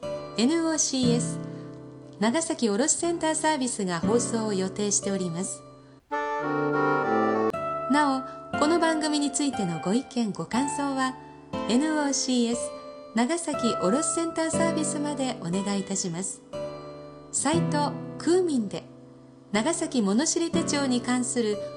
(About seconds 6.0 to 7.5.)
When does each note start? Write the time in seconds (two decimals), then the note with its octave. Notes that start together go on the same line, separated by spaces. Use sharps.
6.11 D4 A4 D5
6.41 D3 C4 F#4 A#4
6.72 G3 C4 F#4 A#4
7.03 A2 C4 G4 D5
7.34 F#4 A4